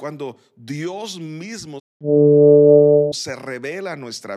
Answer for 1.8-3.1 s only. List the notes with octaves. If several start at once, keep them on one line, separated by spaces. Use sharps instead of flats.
D3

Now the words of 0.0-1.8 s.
cuando Dios mismo